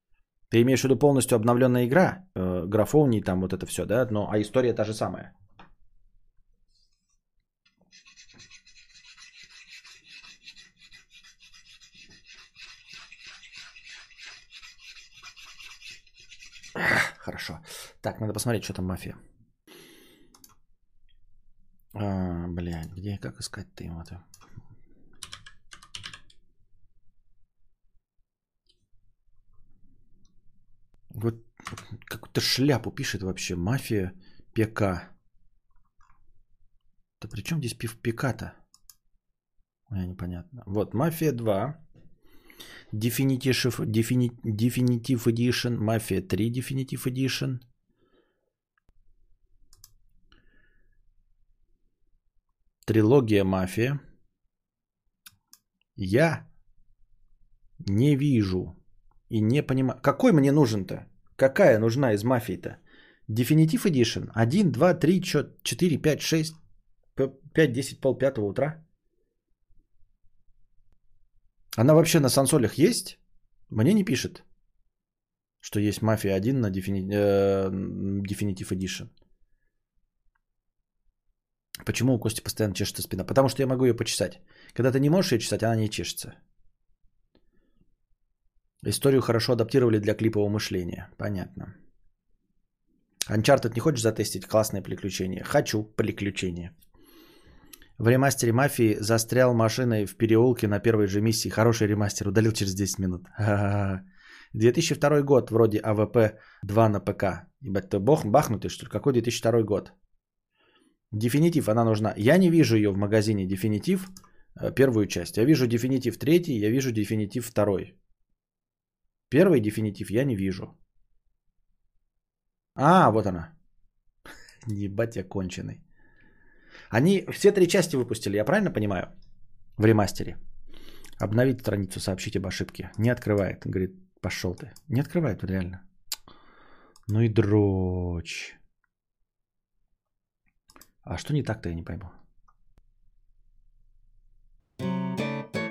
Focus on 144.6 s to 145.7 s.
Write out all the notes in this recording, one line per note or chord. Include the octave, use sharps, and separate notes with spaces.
C3 F#3
C#3 A3 D#4 D5
E3 A3 C#5